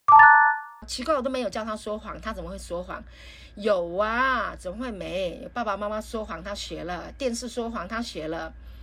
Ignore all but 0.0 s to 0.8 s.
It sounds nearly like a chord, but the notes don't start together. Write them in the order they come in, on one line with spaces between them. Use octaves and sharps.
D6 A5 A#5 A6 F#6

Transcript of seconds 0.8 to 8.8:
奇怪，我都没有叫他说谎，他怎么会说谎？有啊，怎么会没？爸爸妈妈说谎，他学了；电视说谎，他学了。